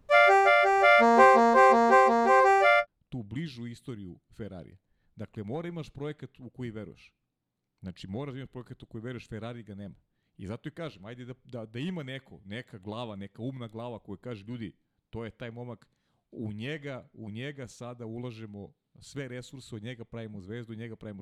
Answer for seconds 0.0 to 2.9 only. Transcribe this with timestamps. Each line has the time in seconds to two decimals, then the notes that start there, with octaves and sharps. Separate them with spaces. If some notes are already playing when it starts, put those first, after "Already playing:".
0.10 D5 F5
0.28 G4
0.46 D5 F5
0.64 G4
0.82 D5 F5
1.00 A#3
1.17 G4 C5
1.35 A#3
1.54 G4 C5
1.71 A#3
1.90 G4 C5
2.07 A#3
2.25 G4 C5
2.43 G4
2.61 D5 F5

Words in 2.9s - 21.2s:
tu bližu istoriju Ferrarija. Dakle, mora imaš projekat u koji veruješ. Znači, moraš da imaš projekat u koji veruješ, Ferrari ga nema. I zato i kažem, ajde da, da, da ima neko, neka glava, neka umna glava koja kaže, ljudi, to je taj momak, u njega, u njega sada ulažemo sve resurse, od njega pravimo zvezdu, od njega pravimo